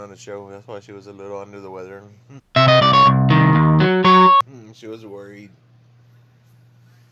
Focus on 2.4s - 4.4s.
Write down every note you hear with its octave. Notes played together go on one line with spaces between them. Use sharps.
C3 E5
D#5
C2 D5
C#5
C2
D#3
D#2
F#3
F#3 C#5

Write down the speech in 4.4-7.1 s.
she was worried.